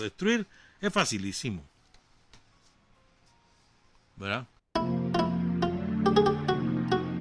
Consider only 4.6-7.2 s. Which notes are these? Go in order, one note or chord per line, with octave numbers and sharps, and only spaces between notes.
F2 C3 F3 A#3 E4
F4
E4
F2 D3 F#3 A3 D4 F4
G4
G#4
G4
F2 C3 F3 A#3 D#4 F#4
F#4